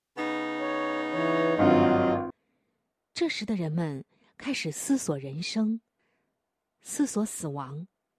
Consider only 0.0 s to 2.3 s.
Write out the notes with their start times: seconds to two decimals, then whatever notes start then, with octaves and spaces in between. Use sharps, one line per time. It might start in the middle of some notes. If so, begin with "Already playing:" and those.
0.16 C#3 B3 D#4
0.61 C#5
1.13 E3 C#5
1.58 G#1 G2 F#3 C4 F4 D#5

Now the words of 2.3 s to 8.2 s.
这时的人们开始思索人生，思索死亡，